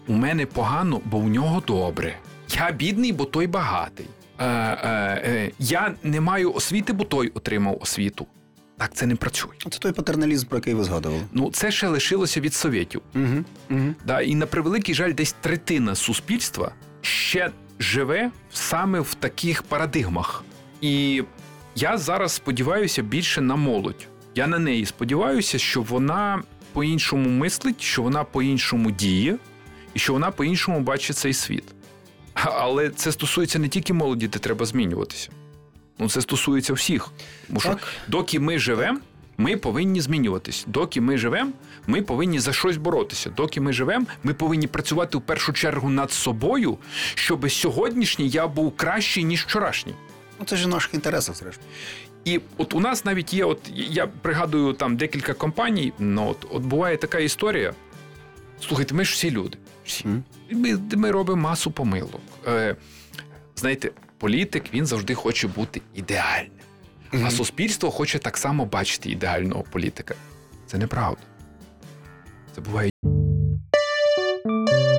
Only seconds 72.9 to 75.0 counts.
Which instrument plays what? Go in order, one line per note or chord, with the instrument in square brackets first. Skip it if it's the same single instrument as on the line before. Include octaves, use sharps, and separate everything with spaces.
[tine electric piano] D2 G2 D3
[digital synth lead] D5 [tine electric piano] D6 B6
[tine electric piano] F#4
A3 D6
[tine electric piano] C3 C#5 [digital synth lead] D5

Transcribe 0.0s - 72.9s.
у мене погано, бо в нього добре. Я бідний, бо той багатий. Е, е, е, я не маю освіти, бо той отримав освіту. Так це не працює. Це той патерналізм, про який ви згадували. Ну, це ще лишилося від совєтів. Угу. Угу. Да, і на превеликий жаль, десь третина суспільства ще живе саме в таких парадигмах. І я зараз сподіваюся більше на молодь. Я на неї сподіваюся, що вона по-іншому мислить, що вона по-іншому діє, і що вона по-іншому бачить цей світ. Але це стосується не тільки молоді, де треба змінюватися. Ну, це стосується всіх. Тому що доки ми живемо, ми повинні змінюватись. Доки ми живемо, ми повинні за щось боротися. Доки ми живемо, ми повинні працювати в першу чергу над собою, щоб сьогоднішній я був кращий, ніж вчорашній. Ну, це ж в наших інтересах, зрештою. І от у нас навіть є, от я пригадую там декілька компаній. Ну от, от буває така історія. Слухайте, ми ж всі люди. Всі. Ми, ми робимо масу помилок. Е, знаєте, політик він завжди хоче бути ідеальним. А суспільство хоче так само бачити ідеального політика. Це неправда. Це буває